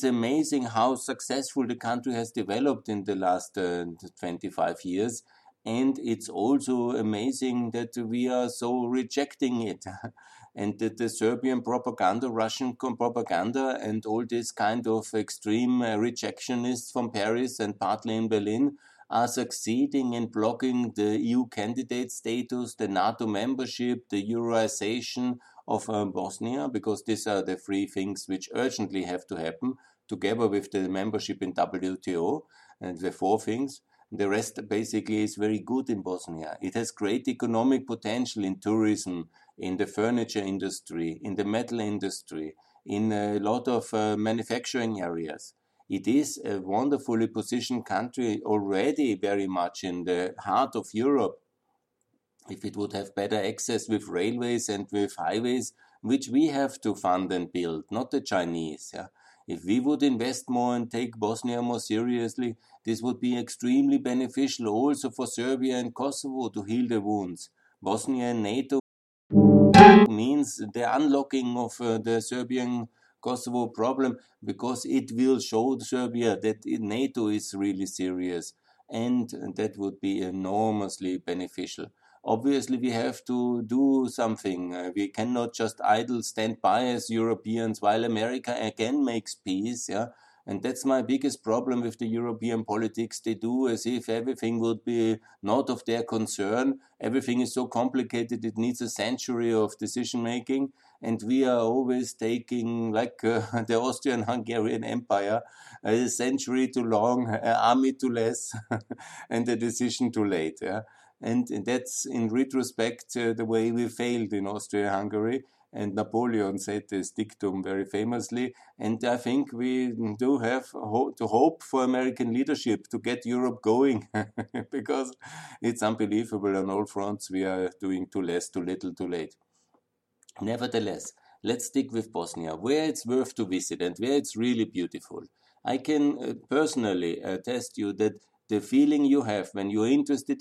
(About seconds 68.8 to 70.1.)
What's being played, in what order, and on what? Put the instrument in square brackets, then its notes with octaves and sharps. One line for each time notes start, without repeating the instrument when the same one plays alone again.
[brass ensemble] G#2 D3 G3
[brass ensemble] F#3 G4 [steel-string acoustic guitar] G#3 A3 [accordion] G5 G#5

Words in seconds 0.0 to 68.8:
amazing how successful the country has developed in the last uh, 25 years. And it's also amazing that we are so rejecting it. and that the Serbian propaganda, Russian propaganda, and all this kind of extreme uh, rejectionists from Paris and partly in Berlin are succeeding in blocking the EU candidate status, the NATO membership, the Euroization of uh, Bosnia, because these are the three things which urgently have to happen together with the membership in WTO and the four things. The rest basically is very good in Bosnia. It has great economic potential in tourism, in the furniture industry, in the metal industry, in a lot of uh, manufacturing areas. It is a wonderfully positioned country already very much in the heart of Europe. If it would have better access with railways and with highways, which we have to fund and build, not the Chinese. Yeah? If we would invest more and take Bosnia more seriously, this would be extremely beneficial also for Serbia and Kosovo to heal the wounds. Bosnia and NATO